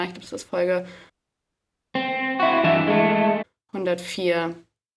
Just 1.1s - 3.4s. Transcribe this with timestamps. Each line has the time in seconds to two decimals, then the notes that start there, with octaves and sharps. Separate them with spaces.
1.95 C4
2.40 E4 F#4
2.64 G2 E3 D4 E4 E5
2.88 G#3 A3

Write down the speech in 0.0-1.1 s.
Ich glaube, das ist Folge